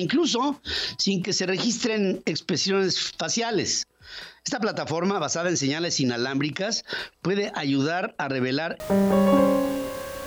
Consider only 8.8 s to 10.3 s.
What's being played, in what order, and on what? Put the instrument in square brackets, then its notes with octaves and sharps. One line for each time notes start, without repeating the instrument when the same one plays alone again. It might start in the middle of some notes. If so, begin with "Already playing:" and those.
Already playing: [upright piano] D#5
[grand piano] G3
[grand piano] G3 [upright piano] C#5
[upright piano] C#5
[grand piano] C#4 [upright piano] C5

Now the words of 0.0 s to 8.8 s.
incluso sin que se registren expresiones faciales. Esta plataforma, basada en señales inalámbricas, puede ayudar a revelar